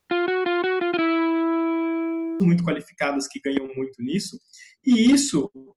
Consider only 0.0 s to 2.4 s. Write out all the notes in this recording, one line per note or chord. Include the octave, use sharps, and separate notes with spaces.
F4
F#4
F4
F#4
F4
F4
E4